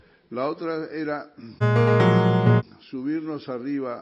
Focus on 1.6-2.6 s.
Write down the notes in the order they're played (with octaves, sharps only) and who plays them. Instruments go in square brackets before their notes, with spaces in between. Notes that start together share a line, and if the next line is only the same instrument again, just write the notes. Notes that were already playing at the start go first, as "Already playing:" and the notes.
Already playing: [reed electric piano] A#2 [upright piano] G#3
[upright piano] A#3
G#3
[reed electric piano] F3 [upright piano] F#3
[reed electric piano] A#2 [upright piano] G#3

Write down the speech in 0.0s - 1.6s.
La otra era